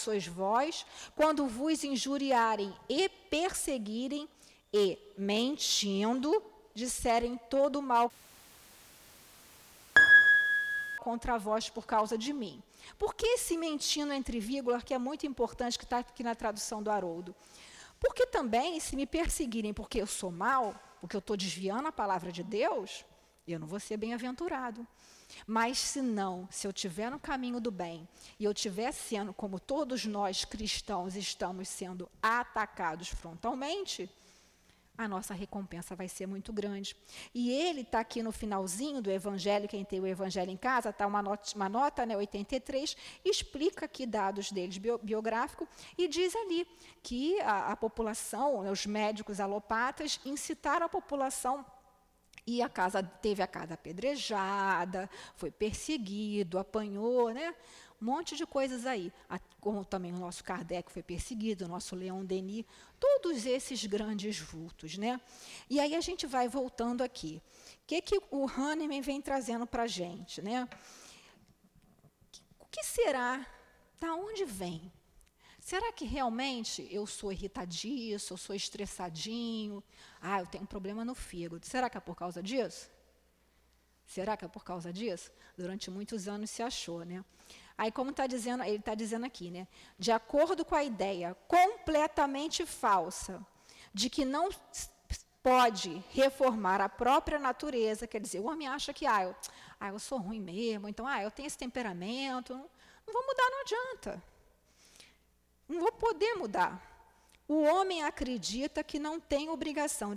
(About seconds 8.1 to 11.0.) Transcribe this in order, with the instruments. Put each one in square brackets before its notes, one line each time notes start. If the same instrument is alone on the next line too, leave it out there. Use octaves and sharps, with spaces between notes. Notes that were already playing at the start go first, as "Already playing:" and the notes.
[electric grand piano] G#6